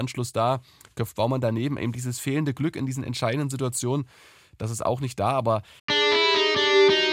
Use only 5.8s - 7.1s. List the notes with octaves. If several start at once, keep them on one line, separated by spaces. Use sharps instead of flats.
D4 G#4
G#4
E4
G4
D#4
G#4
D4 G4
G4
D#4 F#4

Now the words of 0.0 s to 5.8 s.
Anschluss da. Köpft Baumann daneben eben dieses fehlende Glück in diesen entscheidenden Situationen das ist auch nicht da, aber